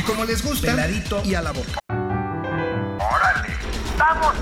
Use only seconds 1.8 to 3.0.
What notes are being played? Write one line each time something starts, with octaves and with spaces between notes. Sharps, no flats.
G2 F#4
G2 G4
E3
C5
E3
B4
G2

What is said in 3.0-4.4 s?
¡Órale! ¡Vamos,